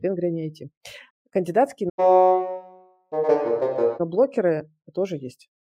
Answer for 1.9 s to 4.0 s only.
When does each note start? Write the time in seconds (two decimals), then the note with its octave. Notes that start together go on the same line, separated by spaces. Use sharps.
1.99 F#3
3.12 D#3
3.24 D#3
3.29 D3
3.45 A#2
3.61 C3
3.78 A#2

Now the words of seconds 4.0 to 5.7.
но блокеры тоже есть.